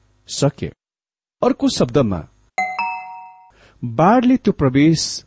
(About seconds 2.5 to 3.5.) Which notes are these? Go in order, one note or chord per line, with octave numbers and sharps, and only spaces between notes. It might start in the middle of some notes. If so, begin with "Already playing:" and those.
F#5
A#5